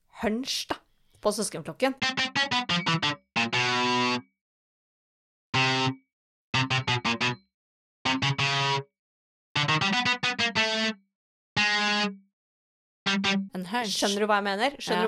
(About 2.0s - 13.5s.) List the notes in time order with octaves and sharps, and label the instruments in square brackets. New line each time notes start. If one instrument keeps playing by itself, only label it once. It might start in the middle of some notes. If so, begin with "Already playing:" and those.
[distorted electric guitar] C4
C4
C#4
B3
F3
E3
D3
A#2
B2
C3
C3
C3
B2
A#2
B2
C3
C#3
C#3
D3
D#3
G3
B3
B3
B3
A#3
A3
G#3
G3
G3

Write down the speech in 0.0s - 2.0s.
hunch, da. på søskenflokken.